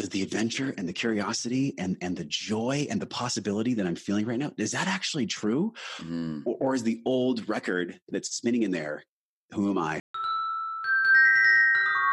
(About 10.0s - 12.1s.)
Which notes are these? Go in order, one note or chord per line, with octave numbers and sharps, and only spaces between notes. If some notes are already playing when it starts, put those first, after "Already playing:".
E6
F6
G6
G6
A#6
B6
B6
A#6
A#6
F6
D#6
C#6